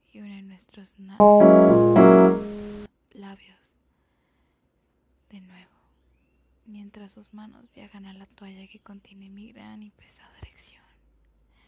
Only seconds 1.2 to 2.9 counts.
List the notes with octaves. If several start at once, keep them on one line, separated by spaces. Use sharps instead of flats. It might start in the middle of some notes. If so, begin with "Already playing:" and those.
Already playing: G#3
F#3 A#3 C#4 E4
A#2
F#3 A#3 C#4 E4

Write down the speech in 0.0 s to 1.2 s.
y une nuestros